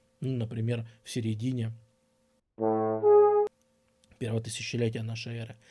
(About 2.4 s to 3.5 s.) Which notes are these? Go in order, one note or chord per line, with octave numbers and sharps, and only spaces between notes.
A2
G#4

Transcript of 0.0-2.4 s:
ну, например, в середине